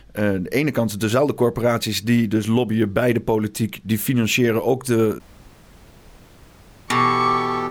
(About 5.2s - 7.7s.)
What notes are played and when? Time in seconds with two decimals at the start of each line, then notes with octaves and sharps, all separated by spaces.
6.90 B2 E3 G4 A4 C#6 D6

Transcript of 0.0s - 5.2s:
De ene kant dezelfde corporaties die dus lobbyen bij de politiek, die financieren ook de,